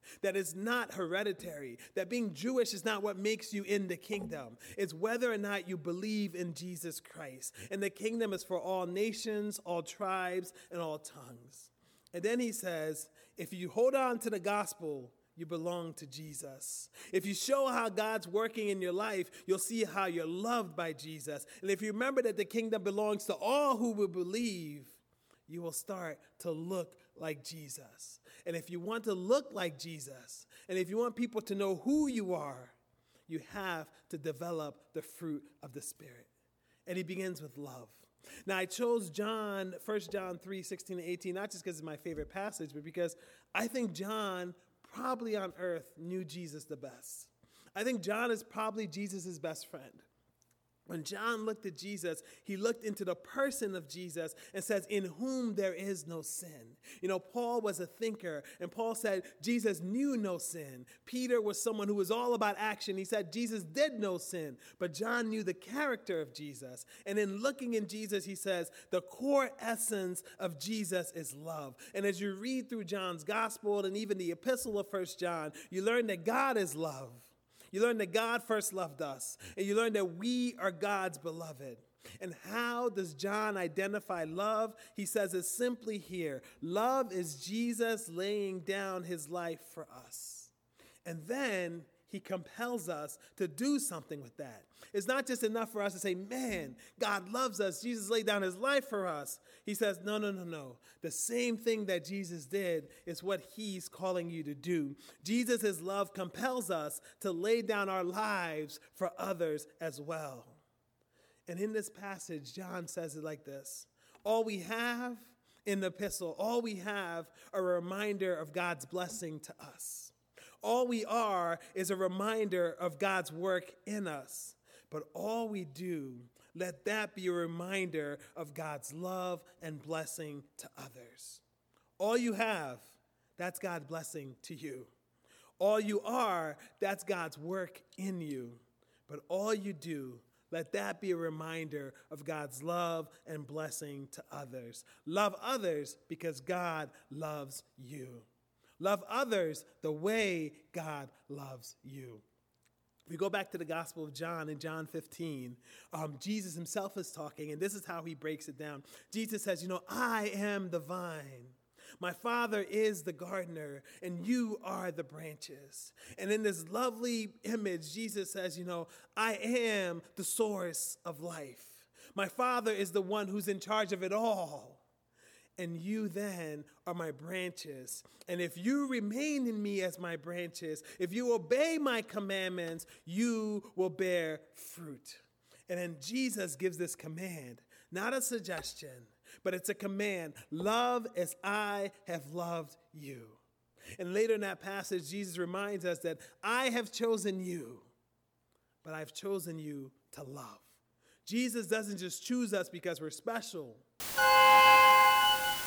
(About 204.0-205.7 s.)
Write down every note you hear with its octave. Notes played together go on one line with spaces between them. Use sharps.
C5 G#5 F#6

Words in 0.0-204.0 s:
That is not hereditary, that being Jewish is not what makes you in the kingdom. It's whether or not you believe in Jesus Christ. And the kingdom is for all nations, all tribes, and all tongues. And then he says, if you hold on to the gospel, you belong to Jesus. If you show how God's working in your life, you'll see how you're loved by Jesus. And if you remember that the kingdom belongs to all who will believe, you will start to look like Jesus. And if you want to look like Jesus, and if you want people to know who you are, you have to develop the fruit of the Spirit. And he begins with love. Now, I chose John, 1 John 3 16 and 18, not just because it's my favorite passage, but because I think John probably on earth knew Jesus the best. I think John is probably Jesus' best friend. When John looked at Jesus, he looked into the person of Jesus and says, In whom there is no sin. You know, Paul was a thinker, and Paul said Jesus knew no sin. Peter was someone who was all about action. He said Jesus did no sin, but John knew the character of Jesus. And in looking in Jesus, he says, The core essence of Jesus is love. And as you read through John's gospel and even the epistle of First John, you learn that God is love. You learn that God first loved us, and you learn that we are God's beloved. And how does John identify love? He says it simply here love is Jesus laying down his life for us. And then he compels us to do something with that. It's not just enough for us to say, man, God loves us. Jesus laid down his life for us. He says, no, no, no, no. The same thing that Jesus did is what he's calling you to do. Jesus' love compels us to lay down our lives for others as well. And in this passage, John says it like this All we have in the epistle, all we have are a reminder of God's blessing to us. All we are is a reminder of God's work in us. But all we do, let that be a reminder of God's love and blessing to others. All you have, that's God's blessing to you. All you are, that's God's work in you. But all you do, let that be a reminder of God's love and blessing to others. Love others because God loves you. Love others the way God loves you. If we go back to the Gospel of John in John 15, um, Jesus himself is talking, and this is how he breaks it down. Jesus says, You know, I am the vine. My Father is the gardener, and you are the branches. And in this lovely image, Jesus says, You know, I am the source of life. My Father is the one who's in charge of it all. And you then are my branches. And if you remain in me as my branches, if you obey my commandments, you will bear fruit. And then Jesus gives this command, not a suggestion but it's a command love as I have loved you. And later in that passage, Jesus reminds us that I have chosen you, but I've chosen you to love. Jesus doesn't just choose us because we're special.